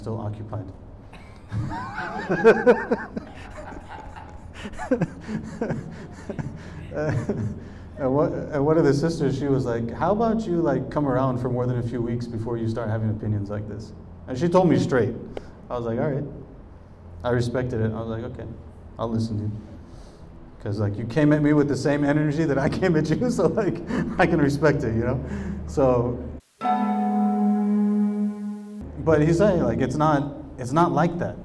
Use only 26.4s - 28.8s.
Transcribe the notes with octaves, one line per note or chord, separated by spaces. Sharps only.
G#3 A3 B3 F#5